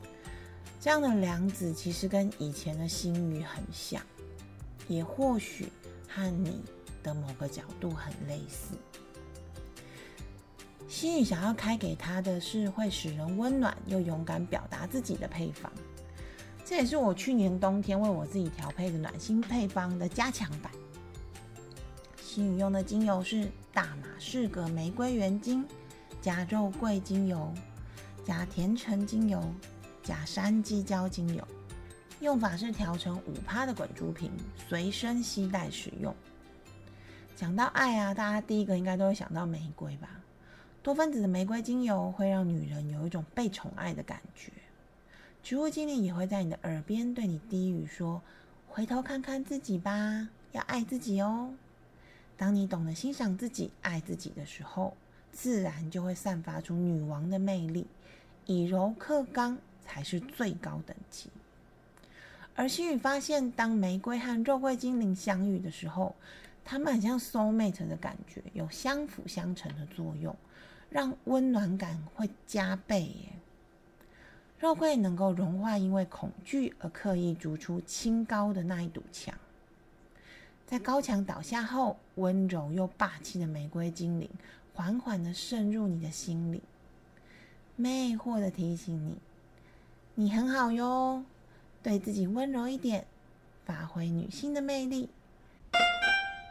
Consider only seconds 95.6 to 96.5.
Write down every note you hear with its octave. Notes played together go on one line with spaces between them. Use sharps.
F5
G5